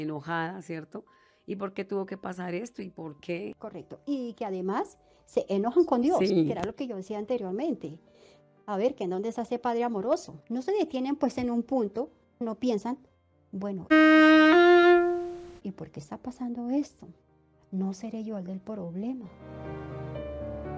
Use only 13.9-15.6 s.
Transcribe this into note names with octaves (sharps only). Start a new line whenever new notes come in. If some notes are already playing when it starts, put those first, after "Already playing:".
Already playing: D#4
F4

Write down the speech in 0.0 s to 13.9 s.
enojada, ¿cierto? ¿Y por qué tuvo que pasar esto? ¿Y por qué? Correcto. Y que además se enojan con Dios, Sí. que era lo que yo decía anteriormente. A ver, que en dónde se hace padre amoroso. No se detienen pues en un punto, no piensan, bueno,